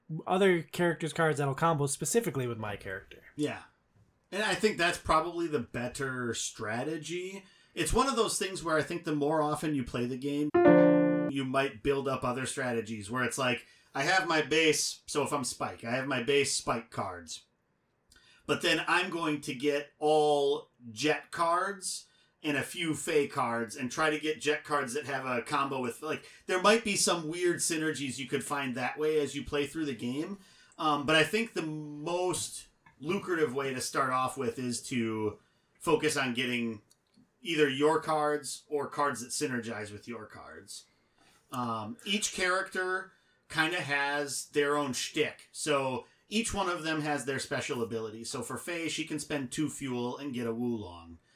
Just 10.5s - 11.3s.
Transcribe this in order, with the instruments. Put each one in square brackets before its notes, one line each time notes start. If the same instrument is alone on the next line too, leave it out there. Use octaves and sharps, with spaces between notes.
[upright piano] F4
[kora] D3 F3 A#3 [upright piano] D4